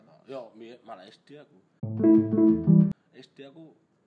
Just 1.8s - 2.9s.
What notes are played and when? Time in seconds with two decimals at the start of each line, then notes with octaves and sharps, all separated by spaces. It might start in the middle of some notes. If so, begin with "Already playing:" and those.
1.83 A2
2.00 A3 E4
2.17 A2
2.33 A3 E4
2.49 E2
2.67 E3 G3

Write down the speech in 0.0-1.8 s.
Yo, malah SD aku.